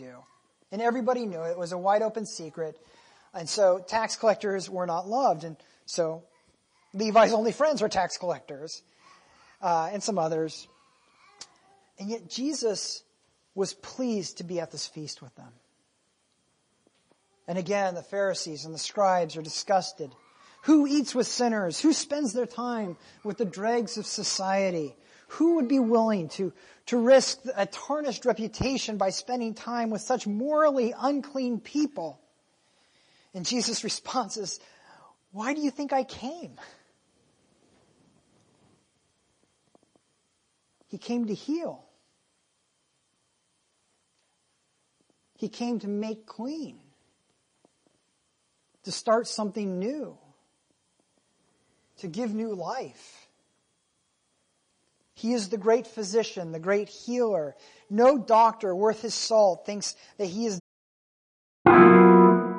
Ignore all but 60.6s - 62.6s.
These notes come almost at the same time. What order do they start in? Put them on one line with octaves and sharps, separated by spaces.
F4 B3 E4 F#3 A#3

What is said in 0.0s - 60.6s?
do. And everybody knew it. it was a wide open secret. And so tax collectors were not loved. And so Levi's only friends were tax collectors, uh, and some others. And yet Jesus was pleased to be at this feast with them. And again, the Pharisees and the scribes are disgusted who eats with sinners? Who spends their time with the dregs of society? Who would be willing to, to risk a tarnished reputation by spending time with such morally unclean people? And Jesus' response is, why do you think I came? He came to heal. He came to make clean. To start something new to give new life. He is the great physician, the great healer. No doctor worth his salt thinks that he is